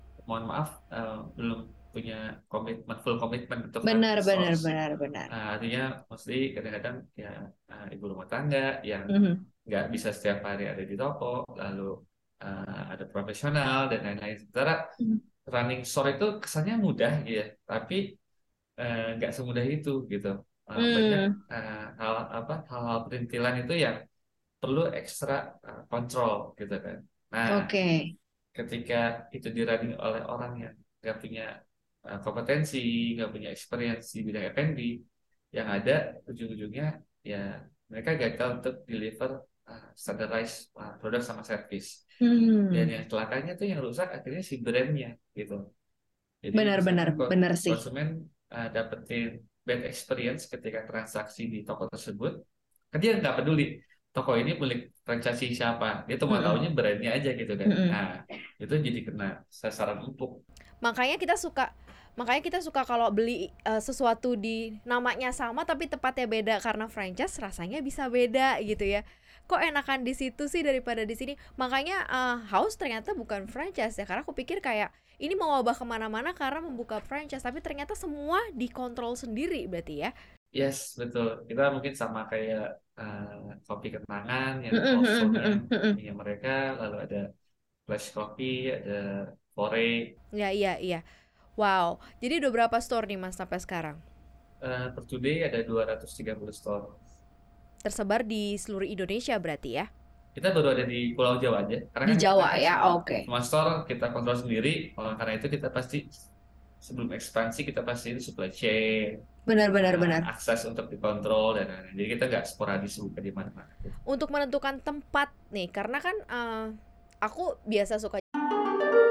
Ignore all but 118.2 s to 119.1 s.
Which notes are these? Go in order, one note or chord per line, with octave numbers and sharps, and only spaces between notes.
D4
G#4
G4
D5
A#4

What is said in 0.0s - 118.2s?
mohon maaf uh, belum punya komitmen full komitmen untuk Benar, benar, benar, benar. Nah, artinya mostly kadang-kadang ya uh, ibu rumah tangga yang Mhm. nggak bisa setiap hari ada di toko, lalu uh, ada profesional dan lain-lain. Sementara Mhm. running store itu kesannya mudah ya, tapi nggak semudah itu gitu. Eh, banyak Hmm. eh, hal apa hal-hal perintilan itu yang perlu ekstra eh, kontrol gitu kan. Nah, Oke. ketika itu di running oleh orang yang nggak punya eh, kompetensi, nggak punya experience di bidang F&B, yang ada ujung-ujungnya ya mereka gagal untuk deliver uh, standardized uh, produk sama service. Hmm. Dan yang celakanya tuh yang rusak akhirnya si brandnya gitu. Jadi Benar-benar, benar sih. konsumen uh, dapetin bad experience ketika transaksi di toko tersebut, kan dia nggak peduli toko ini milik franchise siapa, dia cuma Mm-mm. taunya brandnya aja gitu kan. Mm-mm. Nah, itu jadi kena sasaran empuk. Makanya kita suka makanya kita suka kalau beli eh, sesuatu di namanya sama tapi tepatnya beda karena franchise rasanya bisa beda gitu ya. Kok enakan di situ sih daripada di sini? Makanya eh, House ternyata bukan franchise ya karena aku pikir kayak ini mau wabah ke mana-mana karena membuka franchise tapi ternyata semua dikontrol sendiri berarti ya. Yes, betul. Kita mungkin sama kayak uh, kopi kenangan yang punya mereka, lalu ada Flash Coffee, ada Foray. Ya iya iya. Wow. Jadi udah berapa store nih Mas sampai sekarang? Uh, per today ada 230 store. Tersebar di seluruh Indonesia berarti ya. Kita baru ada di Pulau Jawa aja, karena Di kan Jawa ya, oke. semua store kita kontrol sendiri. Oleh karena itu kita pasti sebelum ekspansi kita pasti supply chain, Benar-benar uh, benar. akses untuk dikontrol dan lain-lain. Jadi kita nggak sporadis buka di mana-mana. untuk menentukan tempat nih karena kan eh, aku biasa suka